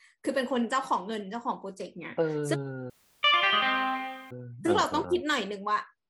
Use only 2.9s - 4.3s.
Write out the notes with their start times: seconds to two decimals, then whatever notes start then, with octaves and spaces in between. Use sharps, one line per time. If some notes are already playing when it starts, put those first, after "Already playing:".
3.24 D5
3.34 F4
3.43 G4
3.53 G#3
3.62 C4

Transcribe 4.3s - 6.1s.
ซึ่งเราต้องคิดหน่อยหนึ่งว่า